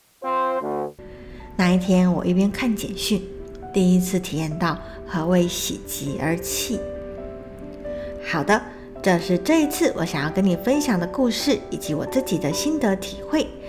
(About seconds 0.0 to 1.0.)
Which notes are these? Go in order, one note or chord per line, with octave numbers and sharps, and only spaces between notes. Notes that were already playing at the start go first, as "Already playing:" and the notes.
C4 F4 C5
D2